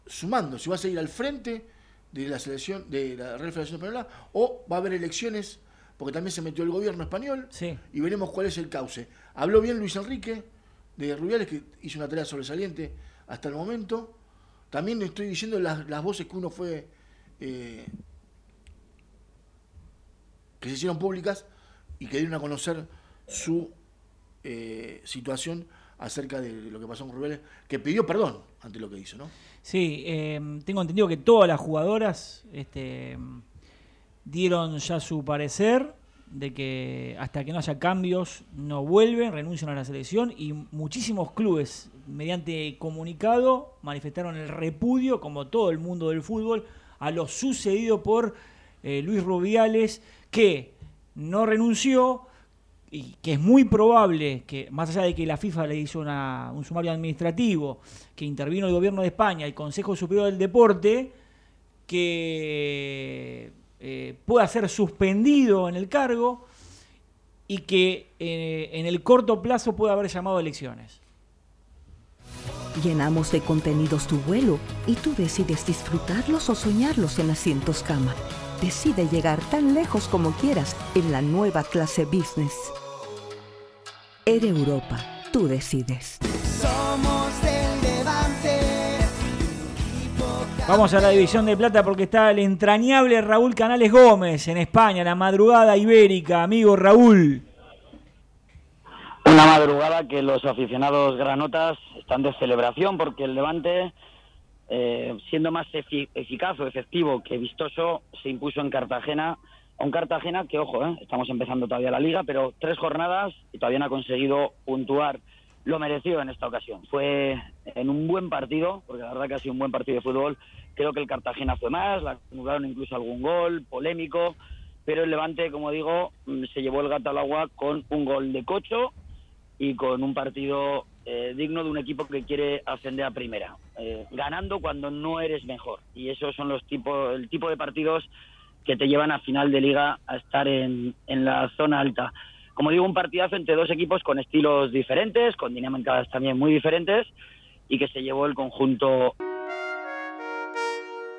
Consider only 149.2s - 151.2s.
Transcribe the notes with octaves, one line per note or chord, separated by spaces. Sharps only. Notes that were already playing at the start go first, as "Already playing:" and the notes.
Already playing: D#4 F#4
F5
C#5
A#4
A#4